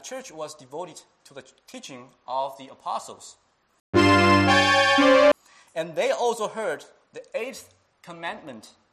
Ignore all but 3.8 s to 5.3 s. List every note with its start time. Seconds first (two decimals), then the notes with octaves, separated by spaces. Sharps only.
3.93 G2 F4 C6 E7
4.47 C#5 G5 G#5 G6 A6
4.98 C#4 C5 D5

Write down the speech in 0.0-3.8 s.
church was devoted to the teaching of the apostles.